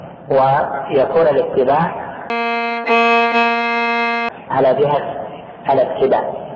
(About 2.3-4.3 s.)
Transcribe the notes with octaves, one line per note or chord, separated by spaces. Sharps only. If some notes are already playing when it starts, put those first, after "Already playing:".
Already playing: A#3
A#3
A#3